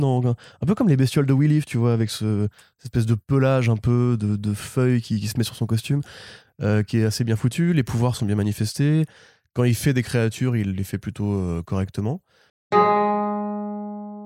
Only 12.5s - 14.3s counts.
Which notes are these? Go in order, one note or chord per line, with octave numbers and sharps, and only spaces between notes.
G#3 G#4